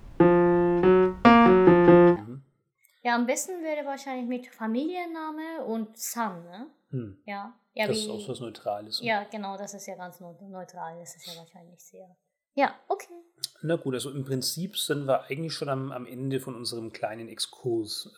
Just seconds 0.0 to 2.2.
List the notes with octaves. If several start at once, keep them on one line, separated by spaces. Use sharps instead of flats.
F3
F#3
A#3
F#3
F3
F3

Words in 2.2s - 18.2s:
Ja. Ja, am besten wäre wahrscheinlich mit Familienname und San, ne? Hm. Ja. ja Das wie, ist auch was Neutrales. Ja, genau, das ist ja ganz neu- neutral. Das ist ja wahrscheinlich sehr. Ja, okay. Na gut, also im Prinzip sind wir eigentlich schon am, am Ende von unserem kleinen Exkurs.